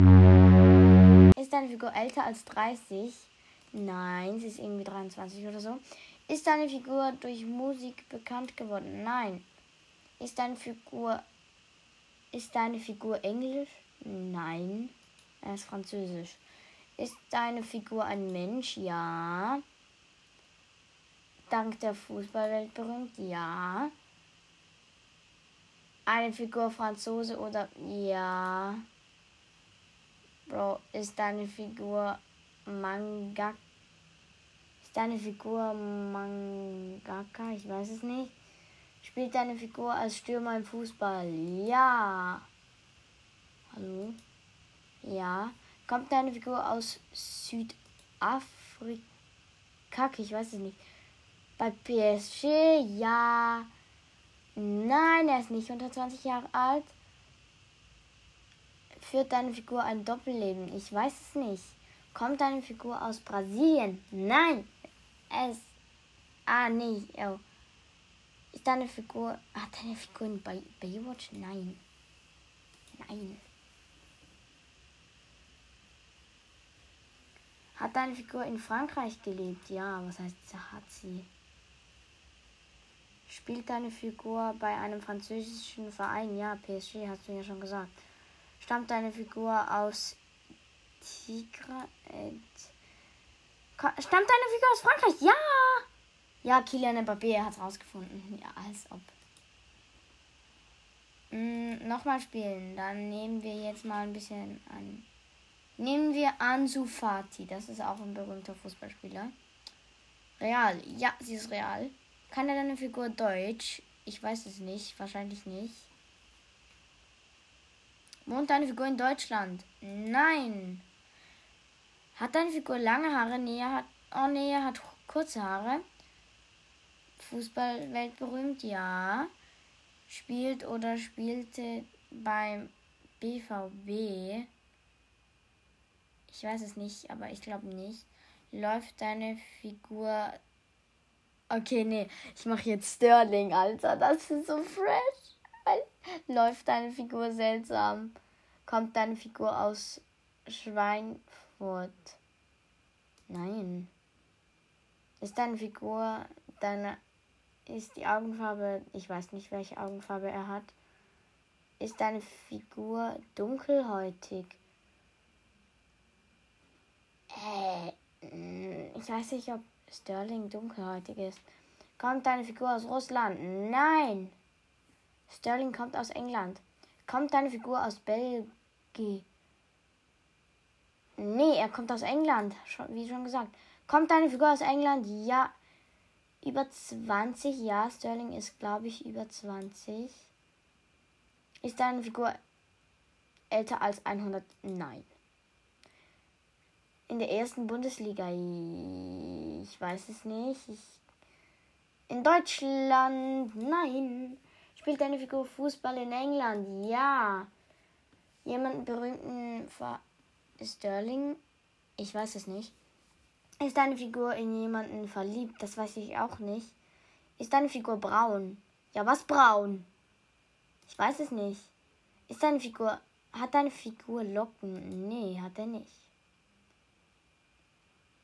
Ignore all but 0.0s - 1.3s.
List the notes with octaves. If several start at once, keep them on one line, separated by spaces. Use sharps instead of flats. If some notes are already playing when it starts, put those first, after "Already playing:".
Already playing: F#2
F#2
F#2
F#2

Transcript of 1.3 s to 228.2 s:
Ist deine Figur älter als 30? Nein, sie ist irgendwie 23 oder so. Ist deine Figur durch Musik bekannt geworden? Nein. Ist deine Figur ist deine Figur Englisch? Nein. Er ist Französisch. Ist deine Figur ein Mensch? Ja. Dank der Fußballwelt berühmt? Ja. Eine Figur Franzose oder ja. Bro, ist deine Figur Manga? Ist deine Figur Mangaka? Ich weiß es nicht. Spielt deine Figur als Stürmer im Fußball? Ja. Hallo? Ja. Kommt deine Figur aus Südafrika? Ich weiß es nicht. Bei PSG? Ja. Nein, er ist nicht unter 20 Jahre alt. Führt deine Figur ein Doppelleben? Ich weiß es nicht. Kommt deine Figur aus Brasilien? Nein. Es. Ah, nee. Oh. Ist deine Figur. Hat deine Figur in Bay Baywatch? Nein. Nein. Hat deine Figur in Frankreich gelebt? Ja, was heißt, hat sie? Spielt deine Figur bei einem französischen Verein? Ja, PSG, hast du ja schon gesagt. Stammt deine Figur aus Tigre? Äh, stammt deine Figur aus Frankreich? Ja! Ja, Kylian Mbappé hat es rausgefunden. Ja, als ob. Mm, Nochmal spielen. Dann nehmen wir jetzt mal ein bisschen an. Nehmen wir Ansu Fati. Das ist auch ein berühmter Fußballspieler. Real. Ja, sie ist real. Kann er deine Figur Deutsch? Ich weiß es nicht. Wahrscheinlich nicht. Wohnt deine Figur in Deutschland? Nein. Hat deine Figur lange Haare? Nee, hat. Oh nee, hat kurze Haare. Fußball weltberühmt? Ja. Spielt oder spielte beim BVB? Ich weiß es nicht, aber ich glaube nicht. Läuft deine Figur. Okay, nee, ich mache jetzt Sterling, Alter. Das ist so fresh. Läuft deine Figur seltsam? Kommt deine Figur aus Schweinfurt? Nein. Ist deine Figur deine ist die Augenfarbe, ich weiß nicht, welche Augenfarbe er hat. Ist deine Figur dunkelhäutig? Äh, ich weiß nicht, ob Sterling dunkelhäutig ist. Kommt deine Figur aus Russland? Nein. Sterling kommt aus England. Kommt deine Figur aus Belgien? Nee, er kommt aus England, wie schon gesagt. Kommt deine Figur aus England? Ja. Über 20, ja. Sterling ist, glaube ich, über 20. Ist deine Figur älter als 100? Nein in der ersten Bundesliga? Ich weiß es nicht. Ich in Deutschland? Nein. Spielt deine Figur Fußball in England? Ja. Jemanden berühmten Ver Sterling? Ich weiß es nicht. Ist deine Figur in jemanden verliebt? Das weiß ich auch nicht. Ist deine Figur braun? Ja, was braun? Ich weiß es nicht. Ist deine Figur. Hat deine Figur Locken? Nee, hat er nicht.